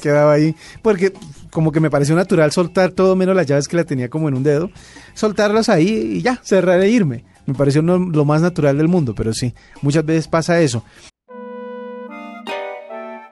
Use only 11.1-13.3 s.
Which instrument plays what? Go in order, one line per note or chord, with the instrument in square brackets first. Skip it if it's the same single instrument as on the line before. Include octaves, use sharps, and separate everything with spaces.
[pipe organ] G#3 A#3 [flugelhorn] B4
[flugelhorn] D4 [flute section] F5 D#6
[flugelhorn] G4 [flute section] B4 F#5 [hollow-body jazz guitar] D5 D#5 A#5
[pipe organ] A#3 F#4 [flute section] A4 G5 [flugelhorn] E5